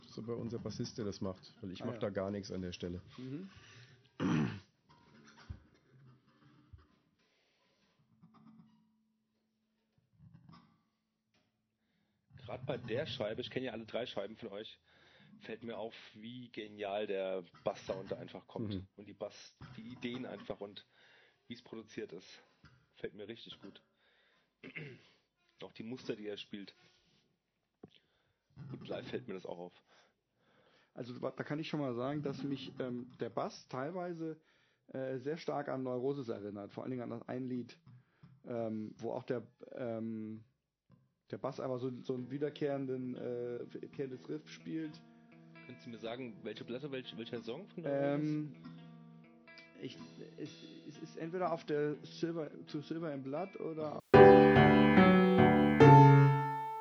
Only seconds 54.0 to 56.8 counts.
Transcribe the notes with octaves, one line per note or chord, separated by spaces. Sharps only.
D2 G4 B4
D2
F#3
D2
C#3 A4